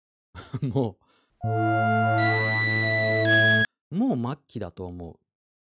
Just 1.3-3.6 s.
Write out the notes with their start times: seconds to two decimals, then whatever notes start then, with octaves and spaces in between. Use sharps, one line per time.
1.44 A2 F5
2.20 B6
2.83 E5
3.27 G#6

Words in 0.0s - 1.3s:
もう、